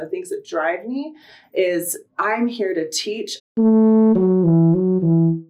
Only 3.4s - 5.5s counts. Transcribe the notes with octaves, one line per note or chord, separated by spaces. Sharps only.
A3
F#3
E3
F#3
E3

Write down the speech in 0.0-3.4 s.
the things that drive me is I'm here to teach,